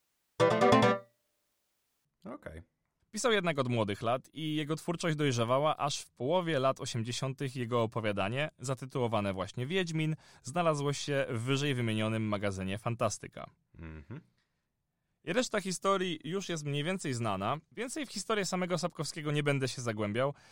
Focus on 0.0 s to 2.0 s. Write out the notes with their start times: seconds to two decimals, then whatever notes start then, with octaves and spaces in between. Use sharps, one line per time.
0.40 E3 G3
0.50 F3 A3
0.61 G3 B3
0.72 A3 C4
0.82 G3 B3